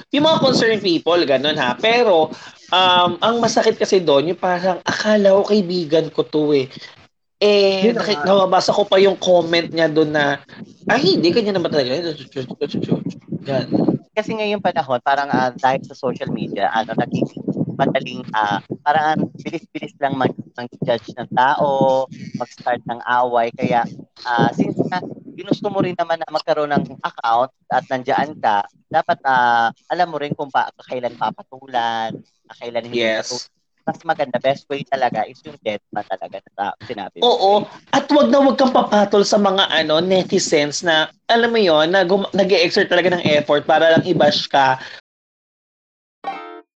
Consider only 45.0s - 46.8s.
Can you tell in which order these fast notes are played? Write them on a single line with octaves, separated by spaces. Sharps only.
F#4 G5 F4 A4 D#4